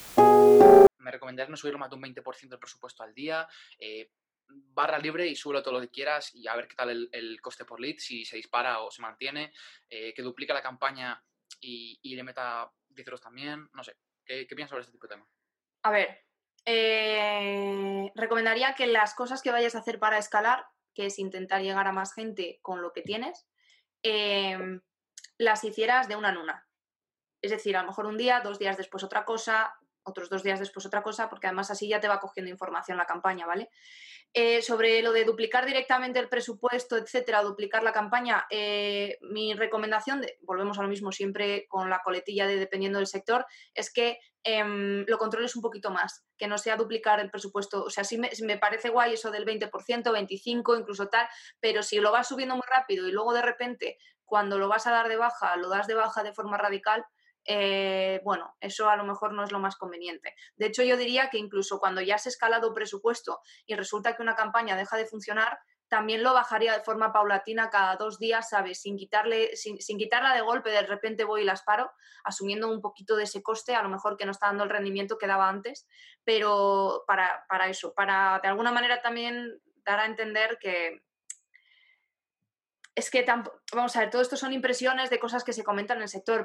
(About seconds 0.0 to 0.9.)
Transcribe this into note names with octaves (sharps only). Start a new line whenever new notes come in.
B2 G#4
F#3 A3 G4